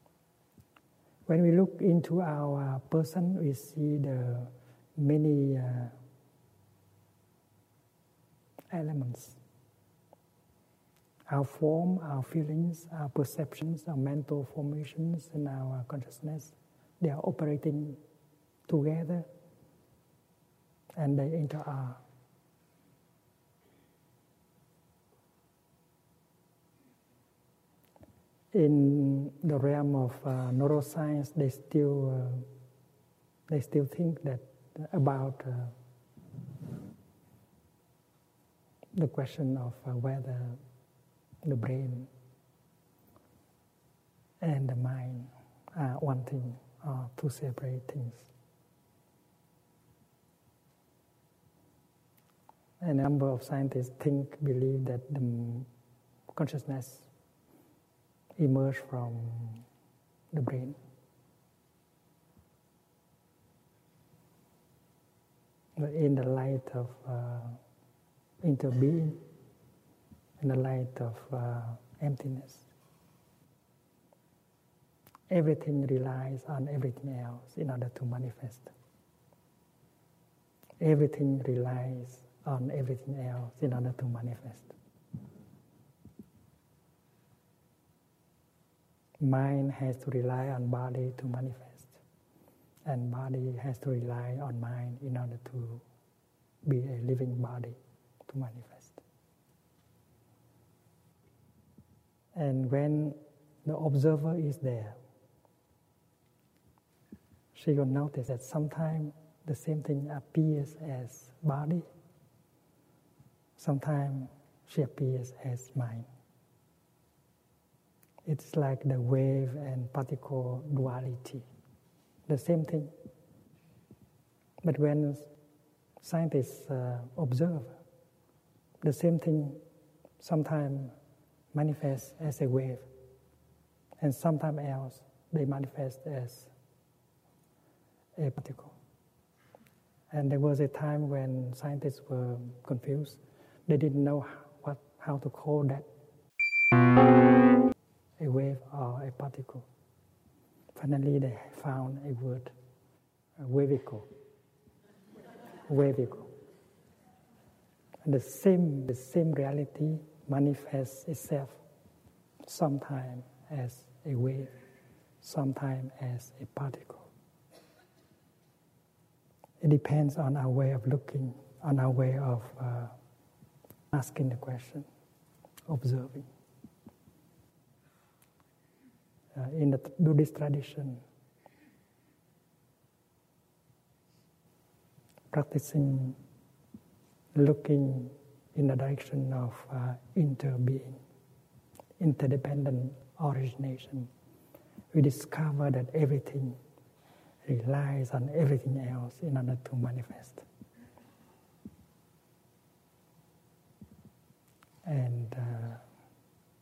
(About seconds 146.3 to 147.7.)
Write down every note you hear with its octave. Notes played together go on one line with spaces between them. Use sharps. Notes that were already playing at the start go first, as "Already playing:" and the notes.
D7
B2 F4
C4 F#4 G#4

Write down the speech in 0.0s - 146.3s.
When we look into our person, we see the many uh, elements. Our form, our feelings, our perceptions, our mental formations, and our consciousness, they are operating together and they interact. In the realm of uh, neuroscience, they still uh, they still think that about uh, the question of uh, whether the brain and the mind are one thing or two separate things. a number of scientists think, believe that the consciousness emerges from the brain. In the light of uh, interbeing, in the light of uh, emptiness. Everything relies on everything else in order to manifest. Everything relies on everything else in order to manifest. Mind has to rely on body to manifest, and body has to rely on mind in order to be a living body to manifest. And when the observer is there, she will notice that sometimes the same thing appears as body, sometimes she appears as mind. It's like the wave and particle duality, the same thing. But when scientists uh, observe, the same thing sometimes manifests as a wave, and sometimes else they manifest as a particle. And there was a time when scientists were confused. They didn't know what, how to call that